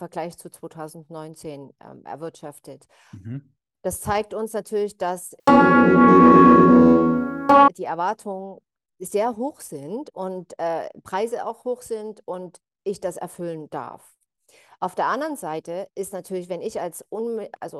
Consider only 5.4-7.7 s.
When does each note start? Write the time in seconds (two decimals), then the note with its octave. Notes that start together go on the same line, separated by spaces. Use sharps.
5.47 E2 C#4
5.59 F#2
5.71 E2
5.83 F#2
5.95 E2
6.07 F#2
6.20 E2
6.31 F#2
6.44 E2
6.55 F#2
6.67 E2
7.49 C#4